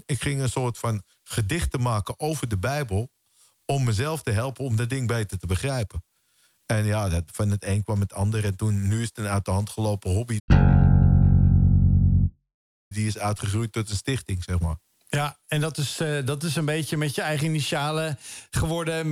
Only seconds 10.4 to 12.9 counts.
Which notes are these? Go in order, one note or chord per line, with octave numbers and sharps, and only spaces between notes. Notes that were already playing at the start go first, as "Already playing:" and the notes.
F#1 E2